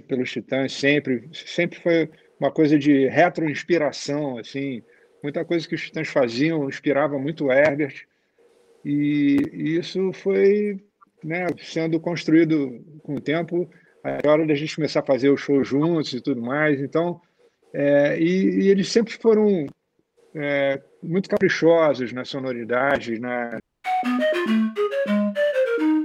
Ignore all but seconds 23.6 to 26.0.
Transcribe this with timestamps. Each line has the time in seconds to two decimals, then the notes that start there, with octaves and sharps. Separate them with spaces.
23.85 F#5
24.04 B3
24.20 D#5
24.33 F4
24.47 A3
24.76 G#4
24.91 C#5
25.07 G#3
25.35 D5
25.54 C5
25.66 A#4
25.79 D#4